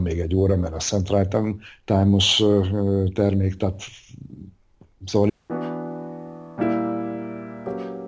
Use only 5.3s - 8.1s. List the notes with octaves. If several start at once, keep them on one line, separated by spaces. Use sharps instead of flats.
E3 B3 D4 F#4
A#2 G3 A#3 E4
F#3 A#3 C#4 G4 B4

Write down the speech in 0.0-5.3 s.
még egy óra, mert a Central Time-os termék, tehát Szóval